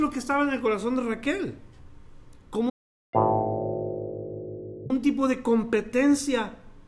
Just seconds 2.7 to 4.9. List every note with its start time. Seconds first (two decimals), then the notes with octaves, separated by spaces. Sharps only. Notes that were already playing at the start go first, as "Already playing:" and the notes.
3.13 G#1 A2 F5